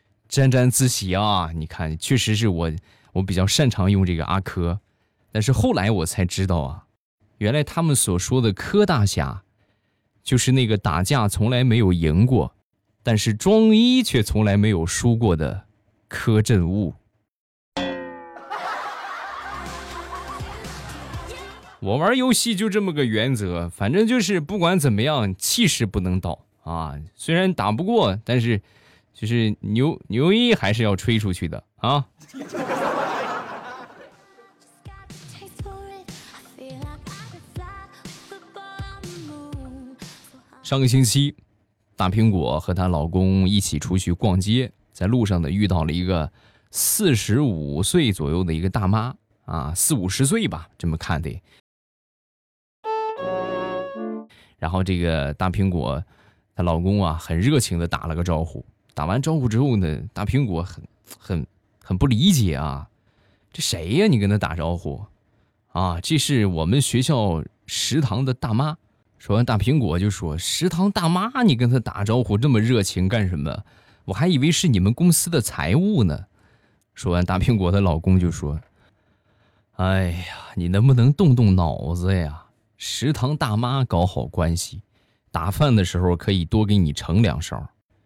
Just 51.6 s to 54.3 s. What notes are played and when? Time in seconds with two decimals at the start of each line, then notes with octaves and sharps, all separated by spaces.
52.85 A4
53.19 A#1 D#2 F#3 C#5
53.96 A3 D4 F4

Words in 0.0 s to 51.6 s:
沾沾自喜啊，你看，确实是我我比较擅长用这个阿珂。但是后来我才知道啊，原来他们所说的柯大侠，就是那个打架从来没有赢过。但是装一却从来没有输过的柯震物。我玩游戏就这么个原则，反正就是不管怎么样，气势不能倒啊！虽然打不过，但是就是牛牛一还是要吹出去的啊！上个星期。大苹果和她老公一起出去逛街，在路上呢遇到了一个四十五岁左右的一个大妈啊，四五十岁吧，这么看的。